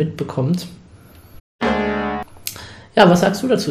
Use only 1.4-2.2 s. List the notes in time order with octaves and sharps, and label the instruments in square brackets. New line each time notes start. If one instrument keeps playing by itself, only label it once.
[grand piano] D2 [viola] G#3 [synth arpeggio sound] A#3 G#4 C5 [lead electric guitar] D4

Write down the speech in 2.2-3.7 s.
Ja, was sagst du dazu?